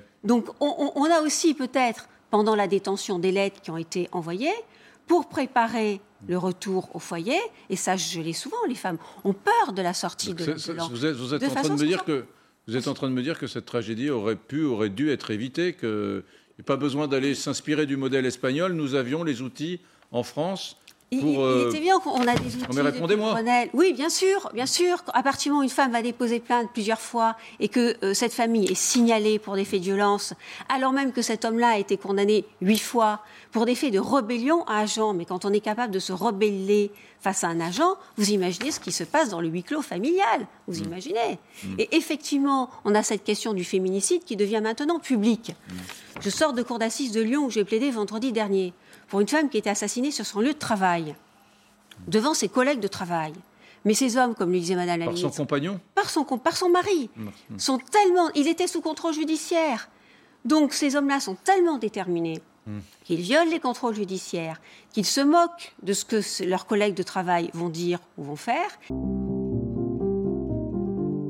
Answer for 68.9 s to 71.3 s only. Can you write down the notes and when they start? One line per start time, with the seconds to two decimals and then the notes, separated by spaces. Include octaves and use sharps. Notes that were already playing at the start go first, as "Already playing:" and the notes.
Already playing: C2 G4
69.03 G3
69.27 C2
69.52 A#2
69.76 C2 F4
70.00 G3 G4
70.24 C2 F4
70.49 A#2 D#4
70.73 G3 F4
70.86 G4
70.97 D3 F4
71.10 G4